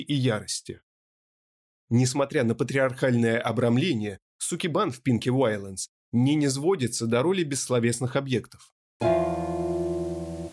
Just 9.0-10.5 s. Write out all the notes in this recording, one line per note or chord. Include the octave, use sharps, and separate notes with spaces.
E2 F3 F4 E5 F5 G#5